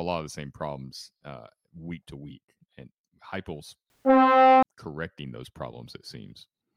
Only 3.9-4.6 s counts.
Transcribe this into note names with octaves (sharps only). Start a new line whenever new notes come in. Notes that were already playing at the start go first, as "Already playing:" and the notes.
C4